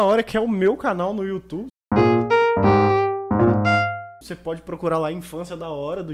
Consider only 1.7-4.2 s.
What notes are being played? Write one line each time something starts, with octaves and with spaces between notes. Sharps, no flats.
G#2
A#2 G#4
A#4
G2
G#2 G4
G#2
A#2
G#2
F5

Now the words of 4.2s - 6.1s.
você pode procurar lá Infância da Hora, do